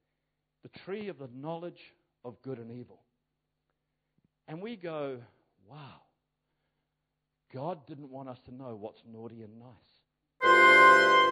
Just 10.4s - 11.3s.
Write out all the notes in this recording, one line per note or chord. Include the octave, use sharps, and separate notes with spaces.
D2 G2 F4 B4 C5 C6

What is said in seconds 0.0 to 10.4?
The tree of the knowledge of good and evil. And we go, wow, God didn't want us to know what's naughty and nice.